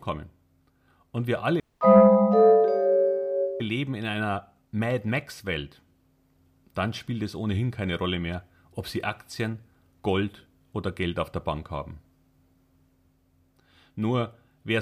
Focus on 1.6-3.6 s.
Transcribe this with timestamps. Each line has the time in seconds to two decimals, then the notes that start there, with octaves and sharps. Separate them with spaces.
1.81 G3 G#3 C5 E5 B5 D#6
2.32 A4 D5 F5
2.64 G4 C#5